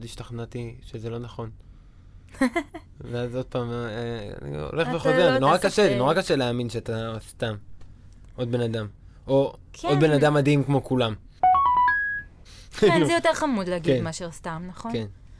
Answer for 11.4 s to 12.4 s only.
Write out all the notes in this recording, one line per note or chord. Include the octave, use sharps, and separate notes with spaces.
F#5
C#6
B5
B5
G#6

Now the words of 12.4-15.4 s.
כן, זה יותר חמוד להגיד כן. מאשר סתם, נכון? כן,